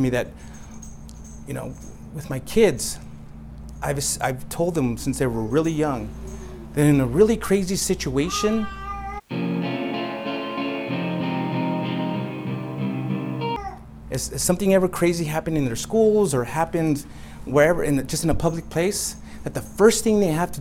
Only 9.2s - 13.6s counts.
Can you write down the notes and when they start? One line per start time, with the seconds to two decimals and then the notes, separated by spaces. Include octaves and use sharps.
9.31 C3 F3 A#3 C#4
9.62 A3 C#4 F4
9.93 A3 C#4 F4
10.26 A3 C#4 F4
10.57 A3 C#4 F4
10.88 C3 F3 G#3 C4 D#4
11.20 C3 F3 G#3 C4 D#4
11.52 C3 F3 G#3 C4 D#4
11.83 C3 F3 G#3 C4 D#4
12.14 C3 D#3 G3
12.47 C3 D#3 G3
12.78 C3 D#3 G3
13.10 C3 D#3 G3
13.41 A#4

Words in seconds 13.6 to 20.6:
if, something ever crazy happened in their schools or happened wherever, in the, just in a public place, that the first thing they have to